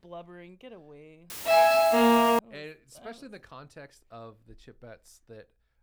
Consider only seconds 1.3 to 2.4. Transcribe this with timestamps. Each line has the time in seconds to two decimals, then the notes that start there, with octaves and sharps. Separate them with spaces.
1.46 E5 G#5
1.92 A#3